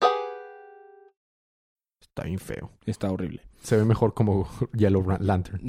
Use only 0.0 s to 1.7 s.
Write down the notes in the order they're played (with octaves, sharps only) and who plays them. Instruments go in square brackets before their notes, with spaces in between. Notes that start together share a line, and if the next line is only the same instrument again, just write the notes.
[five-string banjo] G4 G#4 B4 F#5 G#5